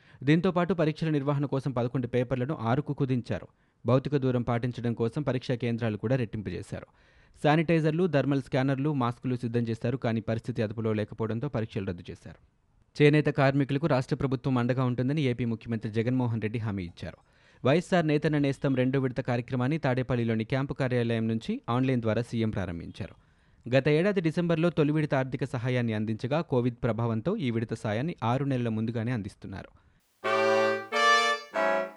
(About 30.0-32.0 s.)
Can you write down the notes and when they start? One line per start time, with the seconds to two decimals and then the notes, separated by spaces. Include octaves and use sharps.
30.24 A2 G4
30.92 A#3 A4 D5
31.54 G#2 F#3 C#4 E5 G#5 B5